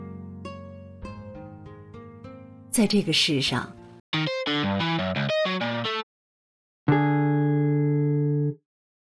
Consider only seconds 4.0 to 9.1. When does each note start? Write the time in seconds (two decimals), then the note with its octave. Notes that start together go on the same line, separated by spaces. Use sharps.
4.14 D#3
4.27 C5
4.47 D3
4.63 G2
4.80 E3
4.99 F#2
5.16 C#2
5.30 D#5
5.46 F#3
5.61 A#2
5.85 A3
6.88 D3 G#4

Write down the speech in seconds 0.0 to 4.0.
在这个世上，